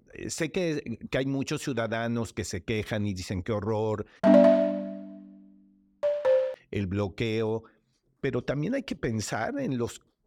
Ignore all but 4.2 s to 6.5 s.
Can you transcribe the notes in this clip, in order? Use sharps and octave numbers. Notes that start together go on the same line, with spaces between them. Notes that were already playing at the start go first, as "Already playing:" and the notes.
G3 B3 D4 E5
D5
E5
D5
C5